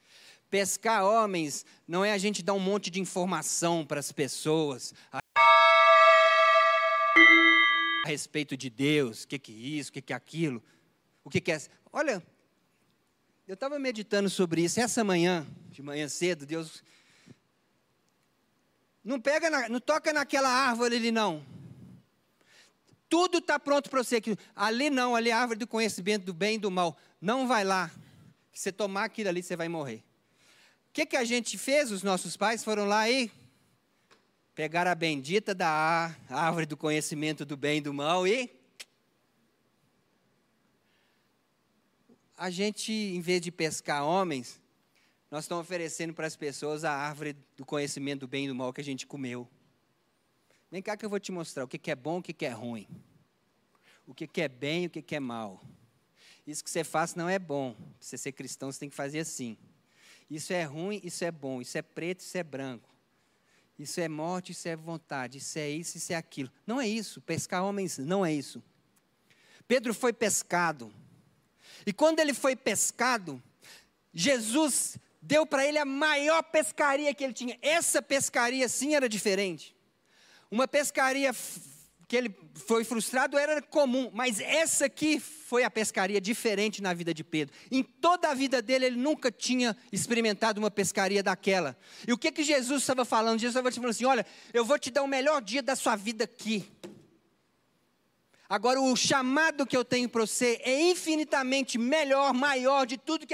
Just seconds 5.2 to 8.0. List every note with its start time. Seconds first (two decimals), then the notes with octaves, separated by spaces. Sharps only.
5.36 E5 A#5 D6 G#6 C#7
7.16 E4 G#6 B6 C7 G7